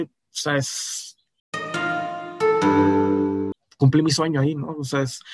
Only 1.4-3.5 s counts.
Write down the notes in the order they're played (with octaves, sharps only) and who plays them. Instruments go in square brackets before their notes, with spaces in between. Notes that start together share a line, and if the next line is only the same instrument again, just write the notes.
[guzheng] D#5
F4
A4
G2